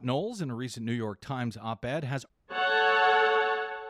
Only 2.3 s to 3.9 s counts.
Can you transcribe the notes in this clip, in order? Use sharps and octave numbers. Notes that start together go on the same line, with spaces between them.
A4 C#5 F#5 A5